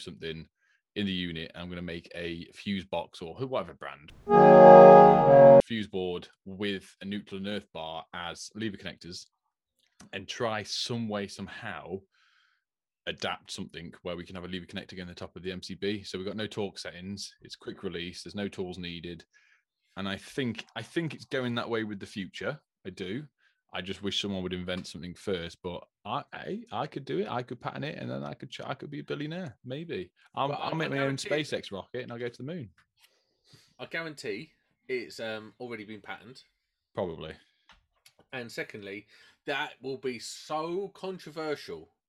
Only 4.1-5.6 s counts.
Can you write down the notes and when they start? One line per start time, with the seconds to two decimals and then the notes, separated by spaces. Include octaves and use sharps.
4.29 D#3 F#3 A#3 G#4
5.21 C#3 F#3 A#3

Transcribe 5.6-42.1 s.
fuse board with a neutral and earth bar as lever connectors, and try some way somehow adapt something where we can have a lever connector in the top of the MCB. So we've got no torque settings. It's quick release. There's no tools needed, and I think I think it's going that way with the future. I do. I just wish someone would invent something first, but I, I, I could do it. I could patent it, and then I could, ch- I could be a billionaire. Maybe I'll, I- I'll make my own SpaceX rocket, and I'll go to the moon. I guarantee it's um, already been patented. Probably. And secondly, that will be so controversial.